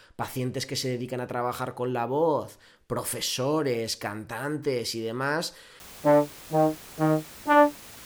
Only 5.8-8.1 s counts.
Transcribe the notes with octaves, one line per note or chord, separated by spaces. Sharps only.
D3
D#3
D#3
D4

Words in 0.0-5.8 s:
Pacientes que se dedican a trabajar con la voz, profesores, cantantes y demás,